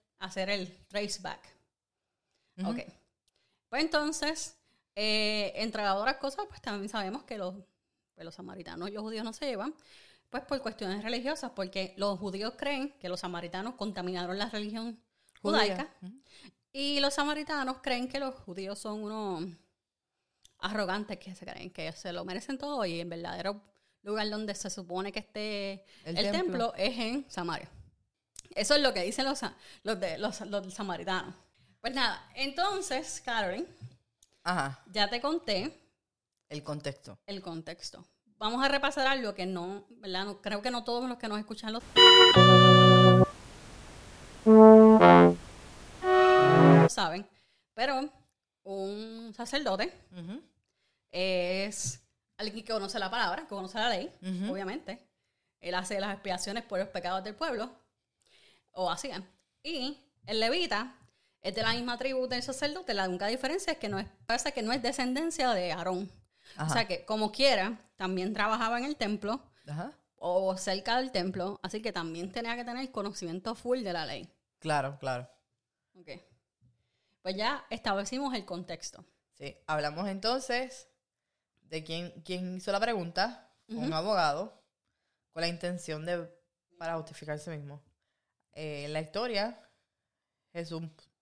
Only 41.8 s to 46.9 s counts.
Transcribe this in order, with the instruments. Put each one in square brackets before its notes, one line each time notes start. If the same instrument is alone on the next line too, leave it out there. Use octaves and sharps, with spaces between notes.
[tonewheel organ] F#4 A#4 [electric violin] B5
[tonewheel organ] B2 F#3 [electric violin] D5
[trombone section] A3
F2
[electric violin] F#4 [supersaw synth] D#5 E6
[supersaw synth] C#3 E3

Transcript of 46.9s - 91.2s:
saben, pero un sacerdote es alguien que conoce la palabra, que conoce la ley, obviamente. Él hace las expiaciones por los pecados del pueblo, o hacían. Y el levita es de la misma tribu del sacerdote, la única diferencia es que no es, pasa que no es descendencia de Aarón. O sea que, como quiera, también trabajaba en el templo Ajá. o cerca del templo, así que también tenía que tener conocimiento full de la ley. Claro, claro. Ok. Pues ya establecimos el contexto. Sí. Hablamos entonces de quién, quién hizo la pregunta, un abogado, con la intención de para justificarse mismo. Eh, en la historia, Jesús